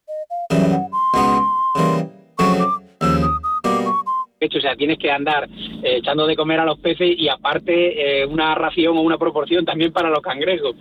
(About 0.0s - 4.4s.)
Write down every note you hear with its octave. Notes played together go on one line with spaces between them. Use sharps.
D#5
F5
F#2 C#3 E3 G3 E5
F#5
C6
C#2 B2 G#3 B3 D#4
C#3 E3 G3 A#3
F2 C#3 F#3 A3 C4 C#6
D6
D#2 C#3 F3 E6
D#6
D#6
B2 G3 A#3 D6
C#6
C6